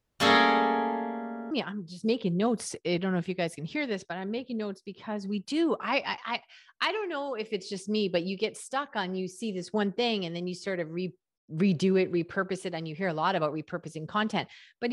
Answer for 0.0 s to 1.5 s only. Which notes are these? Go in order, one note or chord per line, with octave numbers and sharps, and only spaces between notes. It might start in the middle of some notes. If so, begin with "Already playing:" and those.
G3 A3 A#3 C#4 G#4 A4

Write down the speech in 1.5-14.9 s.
me, I'm just making notes. I don't know if you guys can hear this, but I'm making notes because we do. I, I, I, I don't know if it's just me, but you get stuck on, you see this one thing and then you sort of re, redo it, repurpose it. And you hear a lot about repurposing content, but